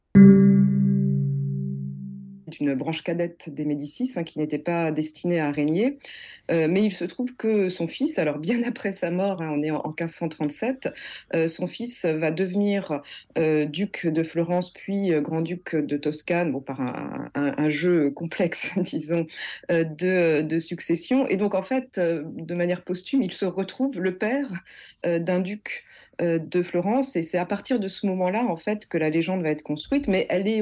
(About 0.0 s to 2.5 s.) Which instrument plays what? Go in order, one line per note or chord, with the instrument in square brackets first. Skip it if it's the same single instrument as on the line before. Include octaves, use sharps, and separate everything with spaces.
[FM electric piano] C#3 G3